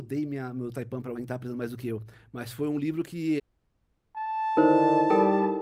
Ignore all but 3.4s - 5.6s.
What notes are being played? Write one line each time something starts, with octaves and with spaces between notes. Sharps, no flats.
A5
D3 D#3 D#4 E4 A#4 C5
G3 A4 A#4 G5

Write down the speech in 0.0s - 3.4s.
dei minha, meu Taipan pra alguém que tava precisando mais do que eu. Mas foi um livro que